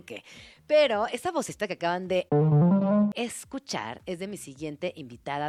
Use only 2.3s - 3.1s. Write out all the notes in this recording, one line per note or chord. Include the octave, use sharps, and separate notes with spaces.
D3
D#3
D3
F3
G3
G3
G#3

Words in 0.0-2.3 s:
qué. Pero esa vocista que acaban de